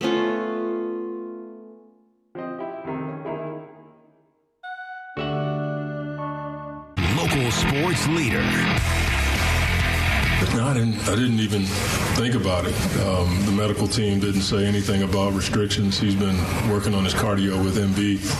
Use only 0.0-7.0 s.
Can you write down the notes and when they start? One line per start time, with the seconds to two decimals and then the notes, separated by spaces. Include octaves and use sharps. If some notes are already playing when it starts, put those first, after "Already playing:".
0.01 A3 B3 C#4 F4
2.35 F3 C4 D#5
2.58 E4 G4
2.84 F2 C3 D#3
3.08 C#4
3.25 D#3 A#3 D#4 E4 G#4
4.64 F#5
5.17 D2 A3 D4 F#4 G4 E5 F#5
6.18 D#5 A5 C#6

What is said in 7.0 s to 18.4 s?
local sports leader. No, I didn't. I didn't even think about it. Um, the medical team didn't say anything about restrictions. He's been working on his cardio with MB.